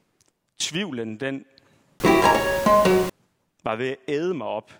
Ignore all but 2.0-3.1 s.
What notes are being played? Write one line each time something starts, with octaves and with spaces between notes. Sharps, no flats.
F#3 E4 G4
G#2 G#5 A#5
C#5
G#3
F#3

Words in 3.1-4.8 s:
var ved at æde mig op.